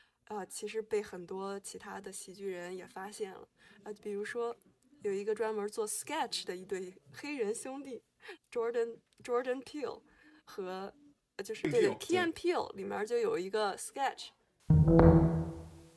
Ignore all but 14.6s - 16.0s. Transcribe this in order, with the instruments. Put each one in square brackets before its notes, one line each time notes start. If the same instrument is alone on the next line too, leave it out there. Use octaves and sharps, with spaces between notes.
[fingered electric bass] E2 D#3
[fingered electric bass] E1 [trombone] E3
[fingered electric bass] E2 D#3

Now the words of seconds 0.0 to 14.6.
啊，其实被很多其他的喜剧人也发现了，啊，比如说 有一个专门做 sketch 的一对黑人兄弟，Jordan Jordan Peele 和呃 就是对对 Peele，Key and Peele 里面就有一个 sketch。